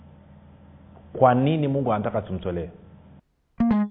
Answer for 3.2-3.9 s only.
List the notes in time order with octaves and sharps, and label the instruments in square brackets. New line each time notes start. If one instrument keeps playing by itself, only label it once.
[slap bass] A#3
G#3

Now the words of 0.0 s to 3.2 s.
kwa nini mungu anataka tumtolee